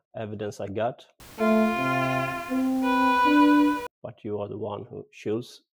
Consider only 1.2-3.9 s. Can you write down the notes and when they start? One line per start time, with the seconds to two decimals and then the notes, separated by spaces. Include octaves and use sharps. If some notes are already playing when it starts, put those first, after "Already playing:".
1.40 A3 F4
1.77 C3
2.51 C4
2.84 B4
3.25 D4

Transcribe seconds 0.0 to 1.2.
evidence I got.